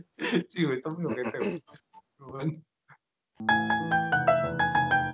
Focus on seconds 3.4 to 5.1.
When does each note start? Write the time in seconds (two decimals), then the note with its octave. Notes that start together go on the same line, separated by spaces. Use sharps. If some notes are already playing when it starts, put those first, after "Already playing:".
Already playing: A2
3.49 A1 G#5 G#6
3.70 G#5 G#6
3.80 E3
3.91 G5 G6
4.12 F1 F#5 F#6
4.27 E5 E6
4.44 E2
4.59 G#5 G#6
4.75 F1 G#5 G#6
4.91 G5 G6